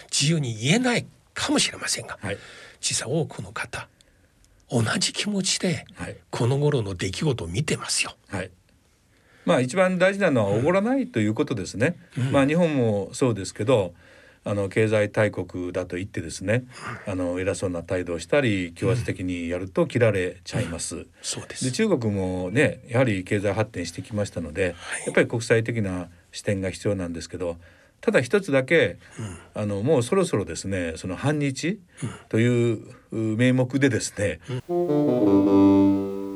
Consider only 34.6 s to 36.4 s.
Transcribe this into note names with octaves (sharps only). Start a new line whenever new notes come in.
F3
D3
B2
G#2
G2
G2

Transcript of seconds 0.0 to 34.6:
自由に言えないかもしれませんがはい実際多くの方同じ気持ちではいこの頃の出来事を見てますよ。はい。まあ一番大事なのはおごらないということですね。まあ日本もそうですけど、あの経済大国だと言ってですね、あの偉そうな態度をしたり強圧的にやると切られちゃいます。そうです。で中国もねやはり経済発展してきましたので、やっぱり国際的な視点が必要なんですけどただ一つだけ、あのもうそろそろですねその反日というう名目でですね、